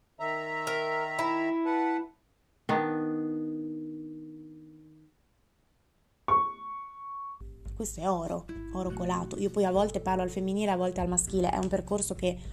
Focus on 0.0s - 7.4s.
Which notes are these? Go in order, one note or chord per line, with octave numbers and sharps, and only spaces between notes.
D#3 E5 A#5
A#4
E4
B4 F#5 A5
D#3 B3 D4
C#6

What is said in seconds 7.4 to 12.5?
questo è oro, oro colato. Io poi a volte parlo al femminile, a volte al maschile, è un percorso che